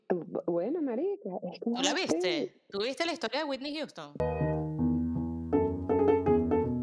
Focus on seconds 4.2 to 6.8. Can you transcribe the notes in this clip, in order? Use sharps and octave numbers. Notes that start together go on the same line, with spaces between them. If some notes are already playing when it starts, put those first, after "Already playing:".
Already playing: D#2 B4 D#5
D#3
E2
E2
F#2 A4
F#2 A4
G#4
A4
E2 G#4
A4
B2